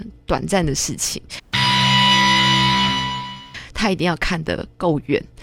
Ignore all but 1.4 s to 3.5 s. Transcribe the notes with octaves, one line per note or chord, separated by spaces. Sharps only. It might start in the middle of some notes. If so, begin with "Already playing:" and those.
C2 B5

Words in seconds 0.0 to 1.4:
短暂的事情，